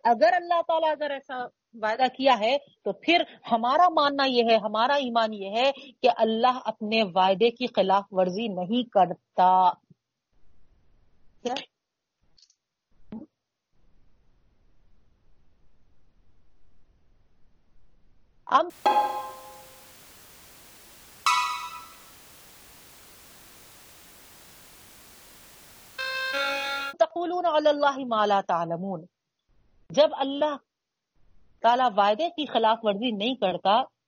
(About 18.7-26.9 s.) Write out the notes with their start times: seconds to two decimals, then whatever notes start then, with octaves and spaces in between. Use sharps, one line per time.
18.86 C5 E5 G#5
21.26 B5 C#6 D#6 E6 B6
25.99 C5
26.33 C#4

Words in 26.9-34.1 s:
تقولون علی اللہ ما لا تعلمون؟ جب اللہ تعالیٰ وعدے کی خلاف ورزی نہیں کرتا،